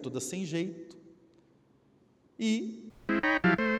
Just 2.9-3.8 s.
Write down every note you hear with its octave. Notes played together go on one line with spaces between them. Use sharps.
G#3 C4 E4
D#4 C#5 G5 A#5 B5
F3 F#3 E4 G4 F5 A5
A3 C5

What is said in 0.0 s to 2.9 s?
toda sem jeito e